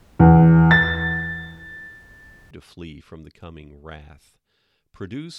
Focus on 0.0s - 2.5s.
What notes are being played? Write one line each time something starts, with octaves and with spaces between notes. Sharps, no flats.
E2
A6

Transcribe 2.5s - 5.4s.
to flee from the coming wrath? Produce